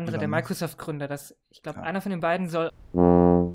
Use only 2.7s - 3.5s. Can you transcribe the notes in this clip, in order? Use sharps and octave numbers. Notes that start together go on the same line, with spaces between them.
F2